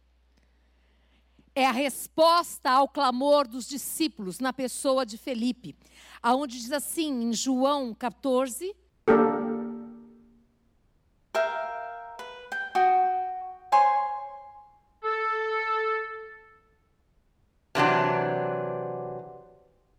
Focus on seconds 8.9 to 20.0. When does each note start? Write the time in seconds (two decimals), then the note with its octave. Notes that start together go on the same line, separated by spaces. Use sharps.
9.08 A#3 D4 G4 A4
11.35 A#4 E5 F5 G5
12.19 B4
12.52 G5
12.75 F#4 G5 D#6
13.72 C5 C#5 G#5 C6
15.04 A4
17.75 C3 E3 F#3 D4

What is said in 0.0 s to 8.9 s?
é a resposta ao clamor dos discípulos na pessoa de Felipe, aonde diz assim em João 14,